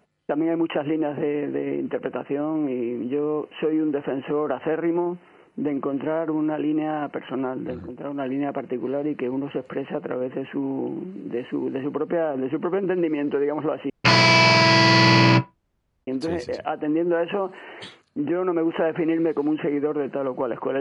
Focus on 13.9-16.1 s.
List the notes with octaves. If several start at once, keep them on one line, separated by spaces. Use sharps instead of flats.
B1 E4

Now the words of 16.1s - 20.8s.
Entonces, atendiendo a eso, yo no me gusta definirme como un seguidor de tal o cual escuela.